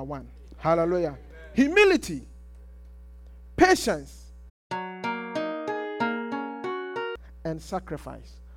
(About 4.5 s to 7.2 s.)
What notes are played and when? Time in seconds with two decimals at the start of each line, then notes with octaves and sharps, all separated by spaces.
4.71 F#3
5.04 A#3
5.35 D#4
5.68 G#4
6.00 A#3
6.32 C#4
6.64 F#4
6.96 A#4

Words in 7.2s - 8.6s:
and sacrifice